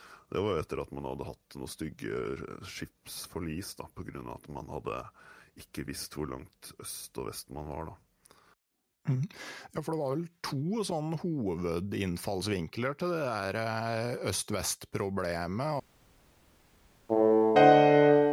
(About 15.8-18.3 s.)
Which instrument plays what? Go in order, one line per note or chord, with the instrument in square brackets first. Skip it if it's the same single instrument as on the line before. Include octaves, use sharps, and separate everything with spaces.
[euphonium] A2
[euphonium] D3 [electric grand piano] C5 D#5 F#5